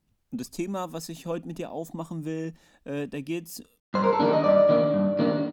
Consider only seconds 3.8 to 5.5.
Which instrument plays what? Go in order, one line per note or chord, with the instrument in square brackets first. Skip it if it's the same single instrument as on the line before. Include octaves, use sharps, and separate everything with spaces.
[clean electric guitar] G2 C5
A#4
A4
D#3 A#3 D4 A#4
D#5
G2 D5
D#3 A#3 D4
G2
D#3 A#3 D4